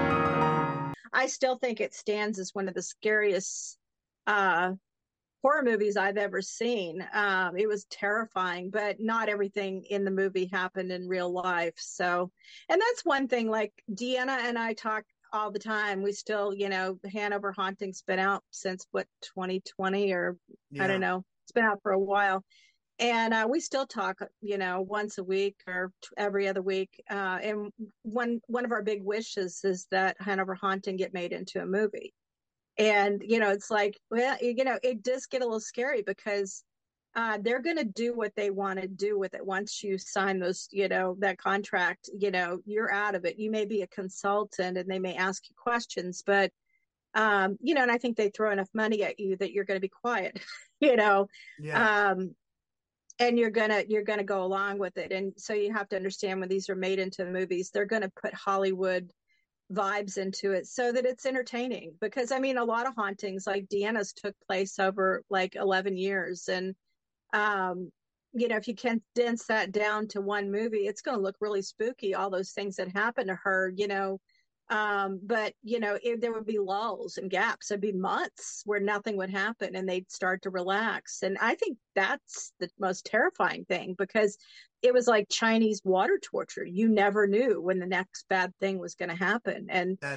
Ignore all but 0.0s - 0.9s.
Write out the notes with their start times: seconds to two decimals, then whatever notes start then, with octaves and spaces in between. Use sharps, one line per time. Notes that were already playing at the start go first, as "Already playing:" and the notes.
Already playing: F2 D#3 A#3 C#4
0.10 F2 D#6
0.25 D#6
0.33 D#3 A#3 C#4
0.41 A#5
0.57 C#3